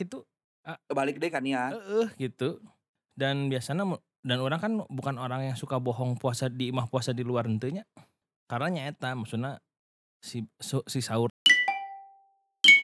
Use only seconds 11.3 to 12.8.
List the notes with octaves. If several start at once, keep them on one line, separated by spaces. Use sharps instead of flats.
B6 F#7
G5
C#7 F#7 G7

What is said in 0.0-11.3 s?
gitu. balik deh kan ya Heeh gitu. Dan biasanya dan orang kan bukan orang yang suka bohong puasa di imah puasa di luar nya. Karena nyata maksudnya si su- si sahur